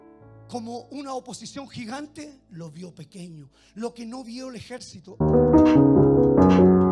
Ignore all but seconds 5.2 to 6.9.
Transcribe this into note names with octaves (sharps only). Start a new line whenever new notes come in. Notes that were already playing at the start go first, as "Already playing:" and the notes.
Already playing: D#2 D#3 D#4
B3
D#4
C#3
C#2
B3
F#2
F#3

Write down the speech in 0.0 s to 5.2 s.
como una oposición gigante? Lo vio pequeño. Lo que no vio el ejército,